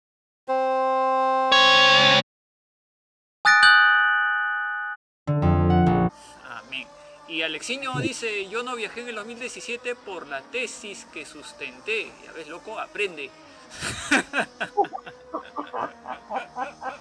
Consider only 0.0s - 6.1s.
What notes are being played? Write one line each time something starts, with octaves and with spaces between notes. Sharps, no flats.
C4 C5
C#2 C#5
G#5 D#6 F#6 A6 A#6 D7
D#6 F#6 G6 F#7
D3
F2
F#5
A#1